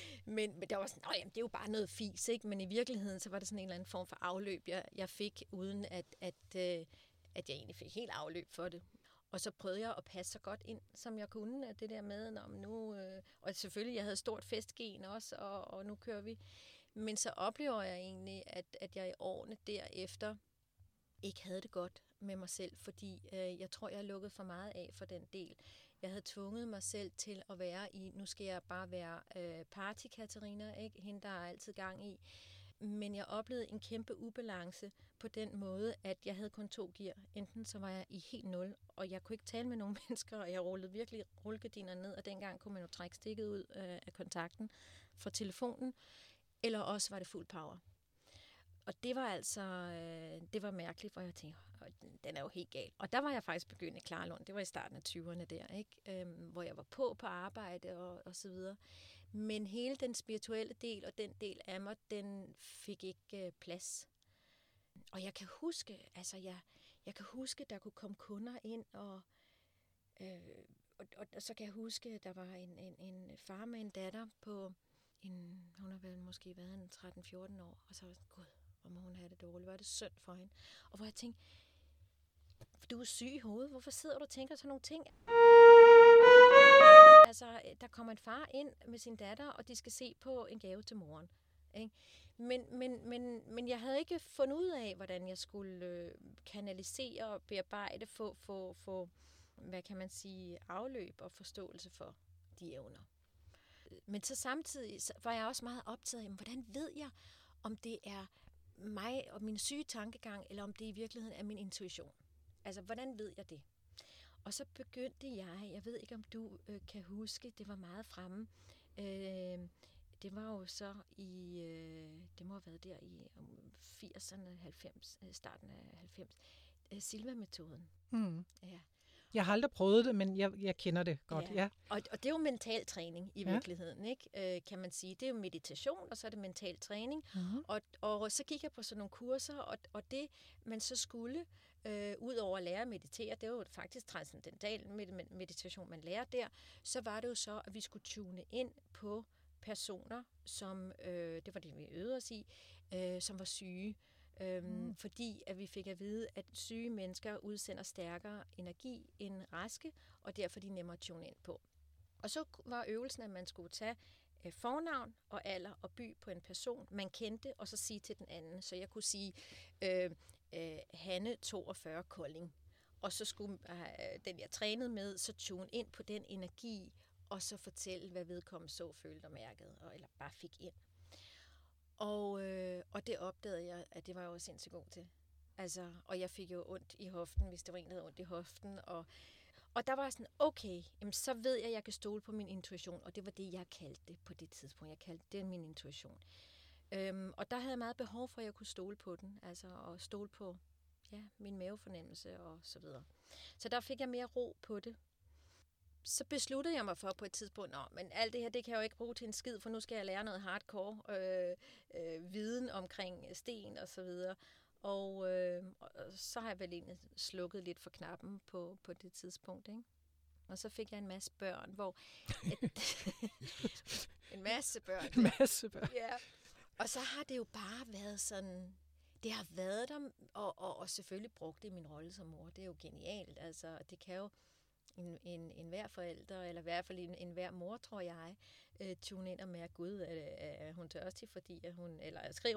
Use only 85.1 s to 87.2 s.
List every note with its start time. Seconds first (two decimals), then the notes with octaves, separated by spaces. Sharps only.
85.33 A#4
86.23 B4
86.53 C#5
86.83 D#5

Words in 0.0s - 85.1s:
men, men der var sådan, jamen, det er jo bare noget fis, ikke? Men i virkeligheden, så var det sådan en eller anden form for afløb, jeg, jeg fik, uden at, at, øh, at jeg egentlig fik helt afløb for det. Og så prøvede jeg at passe så godt ind, som jeg kunne, at det der med, om nu, øh, og selvfølgelig, jeg havde stort festgen også, og, og nu kører vi. Men så oplever jeg egentlig, at, at jeg i årene derefter ikke havde det godt med mig selv, fordi øh, jeg tror, jeg har lukket for meget af for den del. Jeg havde tvunget mig selv til at være i, nu skal jeg bare være øh, party Katarina, ikke? hende der er altid gang i. Men jeg oplevede en kæmpe ubalance på den måde, at jeg havde kun to gear. Enten så var jeg i helt nul, og jeg kunne ikke tale med nogen mennesker, og jeg rullede virkelig rullegardiner ned, og dengang kunne man jo trække stikket ud øh, af kontakten fra telefonen, eller også var det fuld power. Og det var altså, øh, det var mærkeligt, for jeg tænkte, den er jo helt gal. Og der var jeg faktisk begyndt i Klarlund, det var i starten af 20'erne der, ikke? Øhm, hvor jeg var på på arbejde og, og så videre. Men hele den spirituelle del og den del af mig, den fik ikke øh, plads. Og jeg kan huske, altså jeg, jeg kan huske, der kunne komme kunder ind, og, øh, og, og, og så kan jeg huske, der var en, en, en far med en datter på, en, hun har vel måske været en 13-14 år, og så var jeg sådan, gud, hvor må hun have det dårligt, hvor er det synd for hende. Og hvor jeg tænkte, du er syg i hovedet, hvorfor sidder du og tænker sådan nogle ting?